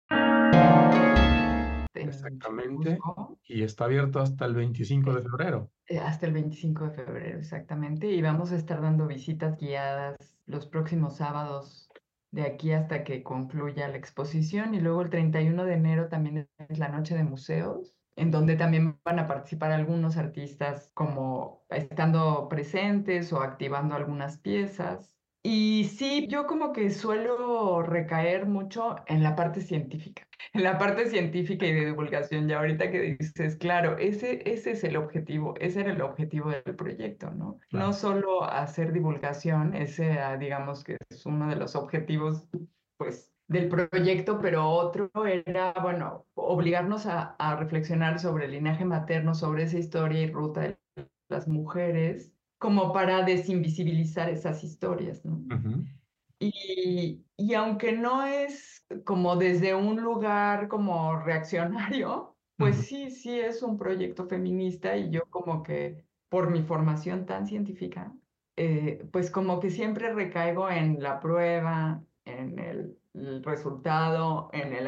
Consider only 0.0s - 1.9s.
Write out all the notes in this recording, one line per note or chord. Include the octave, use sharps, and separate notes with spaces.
A#3 C#4 D#4
D3 E3 F3 G#5
G#4 C#5
C#2 E5 A5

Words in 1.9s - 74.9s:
exactamente. Y está abierto hasta el 25 de febrero. Eh, hasta el 25 de febrero, exactamente. Y vamos a estar dando visitas guiadas los próximos sábados de aquí hasta que concluya la exposición. Y luego el 31 de enero también es la noche de museos en donde también van a participar algunos artistas como estando presentes o activando algunas piezas. Y sí, yo como que suelo recaer mucho en la parte científica, en la parte científica y de divulgación. Ya ahorita que dices, claro, ese, ese es el objetivo, ese era el objetivo del proyecto, ¿no? No solo hacer divulgación, ese digamos que es uno de los objetivos, pues, del proyecto, pero otro era, bueno, obligarnos a, a reflexionar sobre el linaje materno, sobre esa historia y ruta de las mujeres como para desinvisibilizar esas historias, ¿no? y, y, aunque no es como desde un lugar como reaccionario, pues sí, sí es un proyecto feminista y yo como que por mi formación tan científica, eh, pues como que siempre recaigo en la prueba, en el, el resultado, en el